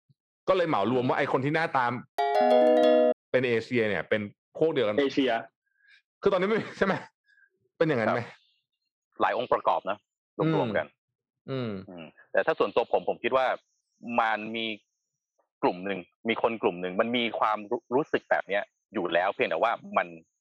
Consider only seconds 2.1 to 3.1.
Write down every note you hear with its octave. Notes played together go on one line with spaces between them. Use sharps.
G#4 F5 G#5
D#5 F#5
B3
B4 D#5
D#4
B4
F5
B3 B4 D#5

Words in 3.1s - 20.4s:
เป็นเอเชีย เนี่ย เป็นพวกเดียวกันเอเชียคือตอนนี้ไม่ใช่ไหมเป็นอย่างนั้นไหมหลายองค์ประกอบนะรวมๆกันอืมอืมแต่ถ้าส่วนตัวผมผมคิดว่ามันมีกลุ่มหนึ่งมีคนกลุ่มหนึ่งมันมีความรู้รู้สึกแบบเนี้ย อยู่แล้วเพียงแต่ว่ามัน